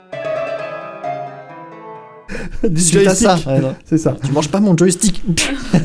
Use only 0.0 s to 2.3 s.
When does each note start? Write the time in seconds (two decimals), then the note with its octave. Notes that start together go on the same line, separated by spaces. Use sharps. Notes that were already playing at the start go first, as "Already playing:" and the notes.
Already playing: F#3
0.12 C3 D5 E5
0.24 C#5 D#5
0.36 C4 D5 E5
0.47 D5 E5
0.58 E3 C#5 D#5
0.81 G3
1.04 C#3 D#5 F5
1.26 C4
1.49 E3
1.72 A3
1.95 B2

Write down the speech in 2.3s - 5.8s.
joystick. ouais. C'est ça. Tu manges pas mon joystick.